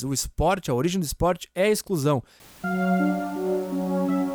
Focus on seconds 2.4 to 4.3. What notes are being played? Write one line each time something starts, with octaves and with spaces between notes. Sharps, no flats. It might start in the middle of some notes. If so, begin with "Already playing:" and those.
F#3 F5
D4
F#3
C#4
F#3 E5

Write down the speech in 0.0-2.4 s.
O esporte, a origem do esporte é exclusão,